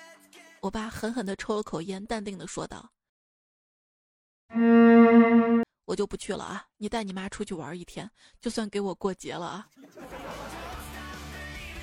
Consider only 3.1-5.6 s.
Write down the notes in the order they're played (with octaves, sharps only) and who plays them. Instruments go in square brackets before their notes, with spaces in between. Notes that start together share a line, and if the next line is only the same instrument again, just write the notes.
[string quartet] A#3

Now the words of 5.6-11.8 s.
：“我就不去了啊，你带你妈出去玩一天，就算给我过节了啊。”